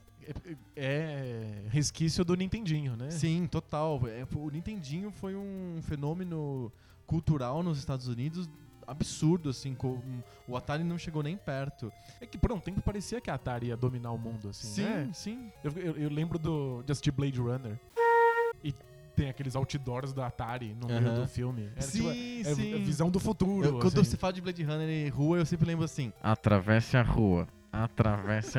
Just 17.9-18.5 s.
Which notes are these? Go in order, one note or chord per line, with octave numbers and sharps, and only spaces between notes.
A#4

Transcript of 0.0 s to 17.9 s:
É, é resquício do Nintendinho, né? Sim, total. É, o Nintendinho foi um fenômeno cultural nos Estados Unidos absurdo, assim. com- o Atari não chegou nem perto. É que por um tempo parecia que a Atari ia dominar o mundo, assim, sim, né? sim. Eu, eu- eu lembro do, de assistir Blade Runner